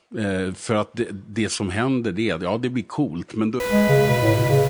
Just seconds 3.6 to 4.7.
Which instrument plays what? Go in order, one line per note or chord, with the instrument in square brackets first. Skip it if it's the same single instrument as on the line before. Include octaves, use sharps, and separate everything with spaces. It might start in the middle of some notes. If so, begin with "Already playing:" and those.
Already playing: [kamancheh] B4
[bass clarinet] G#3
C#3
B2
A2
B2
C#3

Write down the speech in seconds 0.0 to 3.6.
Eh, för att det, det som händer det, är- ja det blir coolt, men då